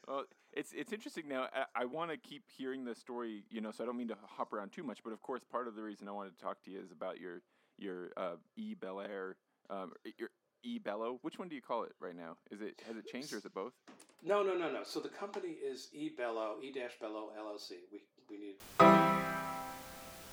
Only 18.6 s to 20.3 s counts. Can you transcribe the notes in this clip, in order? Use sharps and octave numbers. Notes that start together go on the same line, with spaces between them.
E3 G3 C4 E5 D#6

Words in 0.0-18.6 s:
Well, it's it's interesting now. I, I want to keep hearing the story, you know, so I don't mean to hop around too much, but of course, part of the reason I wanted to talk to you is about your your uh, E Bel Air, um, your E Bello. Which one do you call it right now? Is it has it changed or is it both? No, no, no, no. So the company is E Bello, E Dash Bellow LLC. We we needed